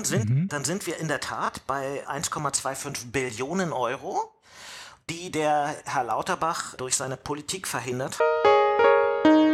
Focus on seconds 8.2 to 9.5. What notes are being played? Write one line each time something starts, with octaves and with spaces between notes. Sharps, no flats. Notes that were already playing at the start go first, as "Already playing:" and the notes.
Already playing: A#4 D#5
G#4 C#5
A#4
G#4 C#5
D#4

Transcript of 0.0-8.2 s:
sind, mhm. dann sind wir in der Tat bei 1,25 Billionen Euro die der Herr Lauterbach durch seine Politik verhindert